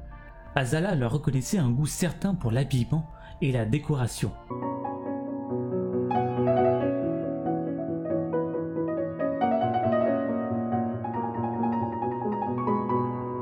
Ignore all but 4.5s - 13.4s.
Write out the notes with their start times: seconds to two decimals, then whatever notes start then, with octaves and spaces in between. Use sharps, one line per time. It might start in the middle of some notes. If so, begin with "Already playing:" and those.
Already playing: B2 C#4 B5 C#6
4.62 C#4 A#5
4.84 C#4 G#5
5.06 C#4
5.27 C#4
5.49 B2
5.71 F#3
5.93 B2
6.11 G#5
6.15 B2 F#5
6.37 B2
6.47 E5
6.56 B2 F#5
6.64 E5
6.80 C#4
7.02 E3
7.23 C#4
7.45 E3 F#5
7.67 C#4
7.78 E5
7.88 E3
8.05 D#5
8.10 E3 C#5
8.32 E3 B4
8.53 E3 B4
8.76 E3 B4
8.88 D#5
8.97 E3 C#5
9.19 C#4 D#5
9.41 A#3 F#5
9.51 E5
9.61 A#2 F#5
9.74 F#5
9.83 A#2 E5
9.92 D#5
10.01 E5
10.06 C#4
10.28 A#3
10.50 A#2
10.72 A#2 F#5
10.93 A#2
11.04 G#5
11.14 A#3 A#5
11.23 G#5
11.34 A#2 A#5
11.43 G#5
11.53 A#5
11.58 A#3 G#5
11.72 A#5
11.80 A#2 G#5
11.92 A#5
12.02 B2 G#5
12.11 A#5
12.21 G#3 G#5
12.32 A#5
12.42 B2 G#5
12.58 C#6
12.67 G#3 B5
12.89 B2 B5